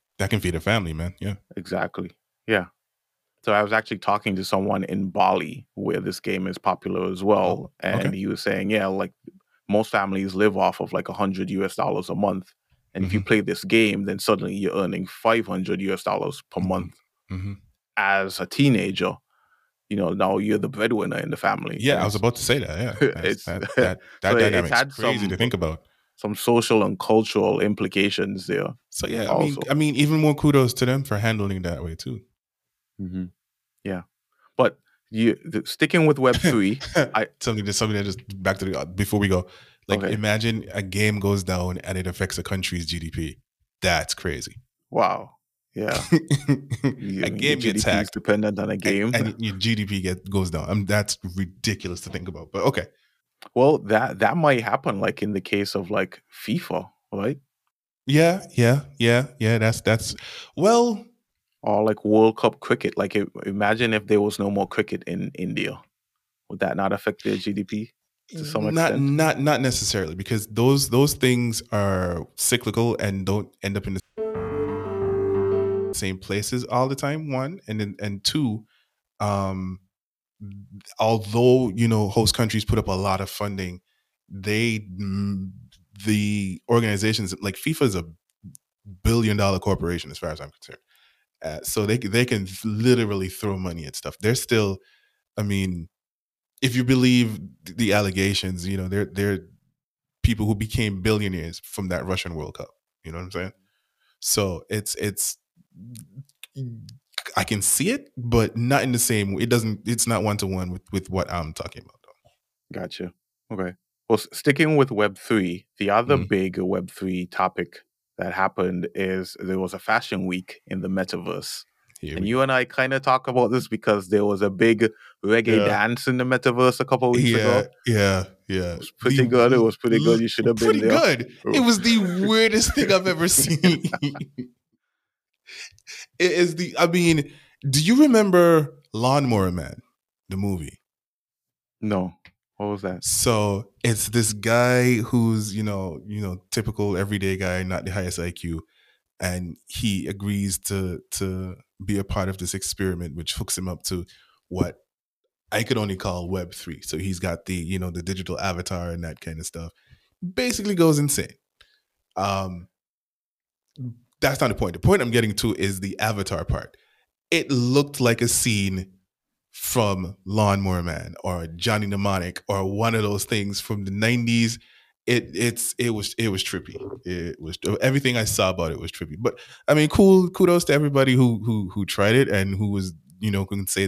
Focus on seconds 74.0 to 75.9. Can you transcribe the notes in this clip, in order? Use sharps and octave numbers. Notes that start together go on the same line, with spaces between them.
A3 A4
G1 A4
D3 A4
G2 A4
A3 G4
G1
D3
G2
A3